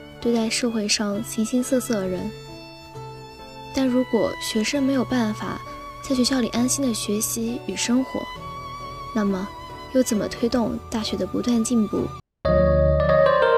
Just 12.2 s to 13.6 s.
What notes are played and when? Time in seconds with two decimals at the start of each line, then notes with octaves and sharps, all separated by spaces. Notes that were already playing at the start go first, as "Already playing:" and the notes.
12.45 D2 D3 F3 C#5 D#5
13.00 D5
13.09 C#5 D#5
13.26 C5 D5
13.42 A#4 C5